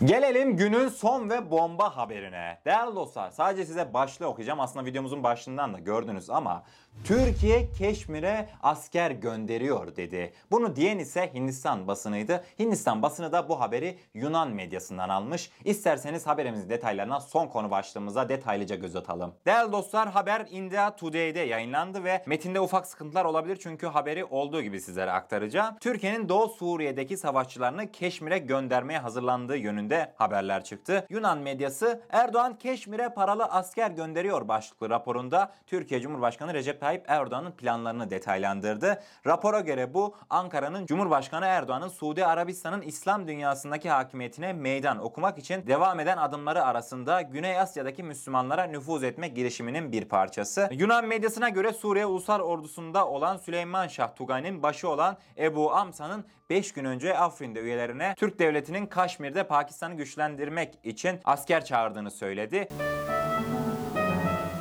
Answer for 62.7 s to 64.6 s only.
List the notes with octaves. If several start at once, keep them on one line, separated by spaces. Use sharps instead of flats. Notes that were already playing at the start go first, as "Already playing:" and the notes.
Already playing: D2 D3
D5
D2 D3 E5
D#2 D#3
A2 A3
B2 B3
A2 A3
G#2 G#3
F#2 F#3 D#5
F2 F3
F2 F3 E5
E3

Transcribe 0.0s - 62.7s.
Gelelim günün son ve bomba haberine. Değerli dostlar sadece size başlığı okuyacağım. Aslında videomuzun başlığından da gördünüz ama Türkiye Keşmir'e asker gönderiyor dedi. Bunu diyen ise Hindistan basınıydı. Hindistan basını da bu haberi Yunan medyasından almış. İsterseniz haberimizin detaylarına son konu başlığımıza detaylıca göz atalım. Değerli dostlar haber India Today'de yayınlandı ve metinde ufak sıkıntılar olabilir çünkü haberi olduğu gibi sizlere aktaracağım. Türkiye'nin Doğu Suriye'deki savaşçılarını Keşmir'e göndermeye hazırlandığı yönünde haberler çıktı. Yunan medyası Erdoğan Keşmir'e paralı asker gönderiyor başlıklı raporunda Türkiye Cumhurbaşkanı Recep Tayyip Erdoğan'ın planlarını detaylandırdı. Rapora göre bu Ankara'nın Cumhurbaşkanı Erdoğan'ın Suudi Arabistan'ın İslam dünyasındaki hakimiyetine meydan okumak için devam eden adımları arasında Güney Asya'daki Müslümanlara nüfuz etme girişiminin bir parçası. Yunan medyasına göre Suriye Ulusal Ordusu'nda olan Süleyman Şah Tugay'ın başı olan Ebu Amsa'nın 5 gün önce Afrin'de üyelerine Türk devletinin Kaşmir'de Pakistan'ı güçlendirmek için asker çağırdığını söyledi.